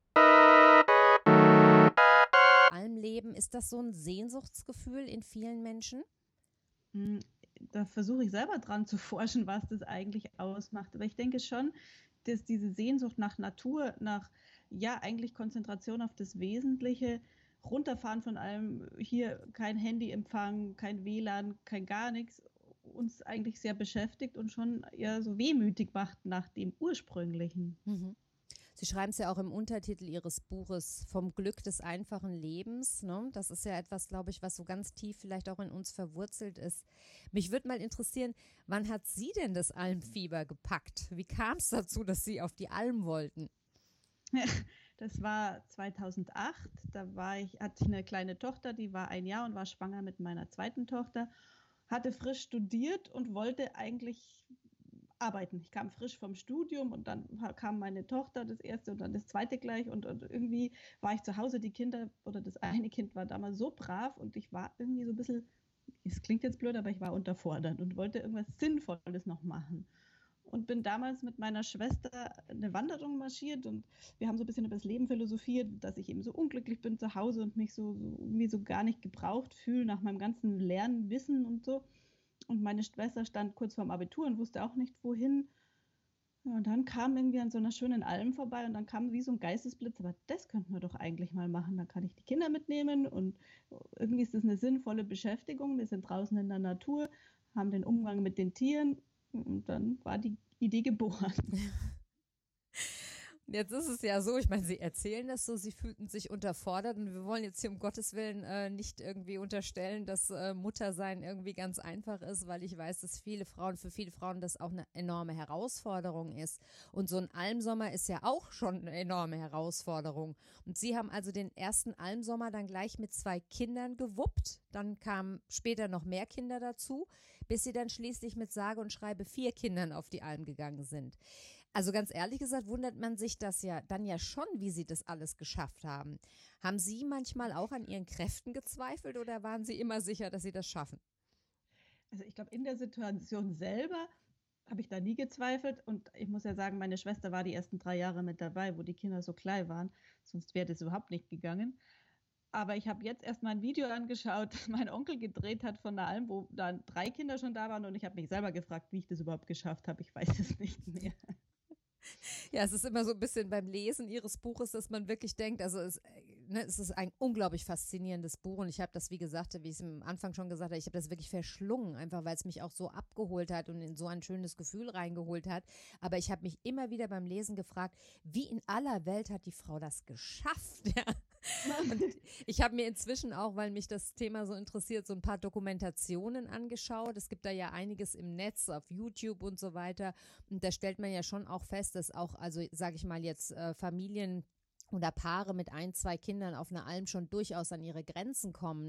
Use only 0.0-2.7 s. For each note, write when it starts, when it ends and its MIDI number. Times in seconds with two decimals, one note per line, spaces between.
0.16 0.81 63
0.16 0.81 70
0.16 0.81 71
0.16 0.81 75
0.16 0.81 76
0.88 1.16 68
0.88 1.16 71
0.88 1.16 73
0.88 1.16 75
1.26 1.88 51
1.26 1.88 54
1.26 1.88 57
1.97 2.24 71
1.97 2.24 75
1.97 2.24 77
1.97 2.24 80
2.33 2.68 72
2.33 2.68 73
2.33 2.68 78
2.33 2.68 84
2.33 2.68 89